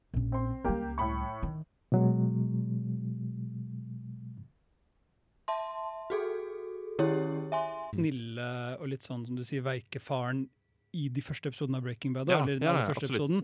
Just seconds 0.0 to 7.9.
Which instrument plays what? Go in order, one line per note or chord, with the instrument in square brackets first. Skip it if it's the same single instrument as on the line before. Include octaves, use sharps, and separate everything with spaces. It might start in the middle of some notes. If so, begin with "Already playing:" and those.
[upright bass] A#1 C#4
[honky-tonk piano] C4 C6
[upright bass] C#2 G3 [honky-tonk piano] A#3 G4
[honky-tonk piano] A2 B5 C#6
[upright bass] D#3
[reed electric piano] B2 F#3 G#3
[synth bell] E5 A5 C6
F#4 G#4 A4
D#3 C#4 E4 G4 G#4 C#5
E5 G#5 C6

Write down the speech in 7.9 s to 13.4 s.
snille og litt sånn som du sier veike faren i de første episodene av Breaking Bad. Ja, eller den ja, ja, første absolutt, episoden.